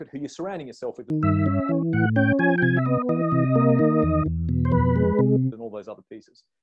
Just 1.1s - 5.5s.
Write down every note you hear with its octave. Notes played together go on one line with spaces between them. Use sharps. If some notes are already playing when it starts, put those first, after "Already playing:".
Already playing: D#3
G2 E5
C#4
E3
A2 F#5
C#4 G5
F3 G#5
G5
C3 G#5
E5
B3 D#5
E3 D#5
C3
A#3
D#3
E2
E2
B2
C5
F2 B4
G#3
C3